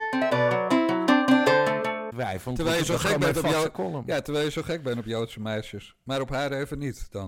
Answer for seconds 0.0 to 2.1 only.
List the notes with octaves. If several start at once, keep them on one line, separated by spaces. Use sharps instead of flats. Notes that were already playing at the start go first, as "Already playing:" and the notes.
Already playing: A4
C4
E5
B2 B4 D5
F#3
C4 E4
F#3
C4 D4
C4 D4
D3 A4 C5
A3
A3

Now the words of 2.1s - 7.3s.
Want Terwijl je zo gek bent op vaste jou- column. ja, terwijl je zo gek bent op Joodse meisjes. Maar op haar even niet dan.